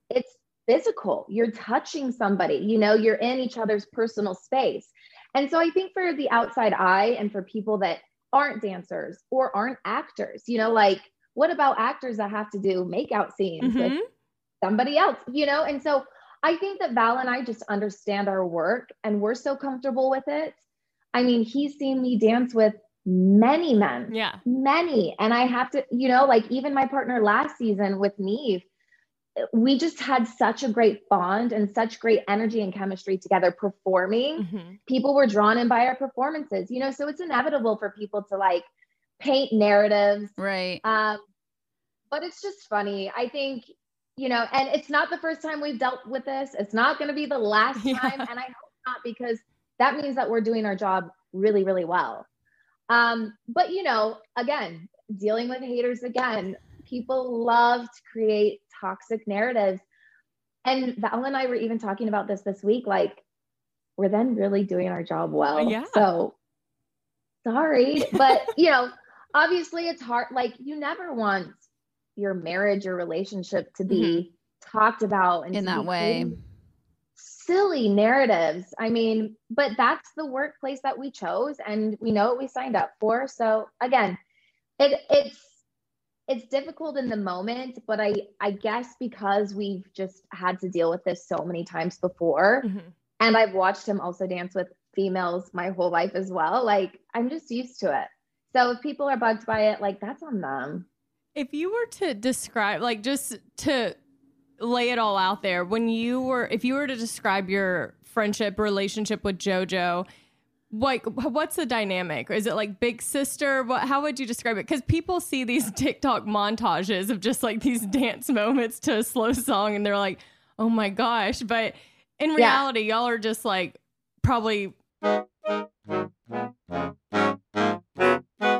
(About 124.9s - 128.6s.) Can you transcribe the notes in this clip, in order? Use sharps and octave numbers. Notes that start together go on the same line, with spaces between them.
G#3 D#4 F#4 B4 D#5
G#3 D#4 A#4 D#5
G#2 D#3 F#3
A#2 G#3 B3
F2 C#3 G#3
G#2 F#3 C#4
G#2 F3 A#3
F#2 C#3 F#3 B3 F4
G#3 B3 F#4 B4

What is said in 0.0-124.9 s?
It's physical. You're touching somebody, you know, you're in each other's personal space. And so I think for the outside eye and for people that aren't dancers or aren't actors, you know, like what about actors that have to do makeout scenes with Mhm. Somebody else, you know? And so I think that Val and I just understand our work and we're so comfortable with it. I mean, he's seen me dance with many men, Yeah. many. And I have to, you know, like even my partner last season with Nev, we just had such a great bond and such great energy and chemistry together performing. Mhm. People were drawn in by our performances, you know, so it's inevitable for people to like paint narratives Right. um, but it's just funny. I think, you know, and it's not the first time we've dealt with this. It's not going to be the last Yeah. time. And I hope not because that means that we're doing our job really, really well. Um, but, you know, again, dealing with haters again, people love to create toxic narratives. And Val and I were even talking about this this week. Like, we're then really doing our job well. Yeah. So sorry. But, you know, obviously it's hard. Like, you never want your marriage or relationship to be talked about and In that way. Silly narratives. I mean, but that's the workplace that we chose and we know what we signed up for. So again, it it's it's difficult in the moment, but I I guess because we've just had to deal with this so many times before, Mhm. and I've watched him also dance with females my whole life as well. Like I'm just used to it. So if people are bugged by it, like that's on them. If you were to describe, like, just to lay it all out there, when you were, if you were to describe your friendship relationship with JoJo, like, what's the dynamic? Is it like big sister? What? How would you describe it? Because people see these TikTok montages of just like these dance moments to a slow song, and they're like, "Oh my gosh!" But in Yeah. reality, y'all are just like probably.